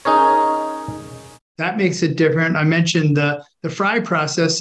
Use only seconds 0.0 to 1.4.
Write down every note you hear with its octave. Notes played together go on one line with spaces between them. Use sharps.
C#4 D#4 G#4 A#4 C#5